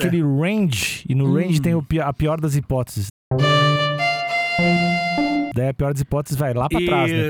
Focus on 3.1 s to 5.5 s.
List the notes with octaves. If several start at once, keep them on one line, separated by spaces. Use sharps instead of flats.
C3
D3 D5
F5
F5
F3
D4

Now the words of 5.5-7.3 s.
Daí a pior das hipóteses vai lá pra trás, né?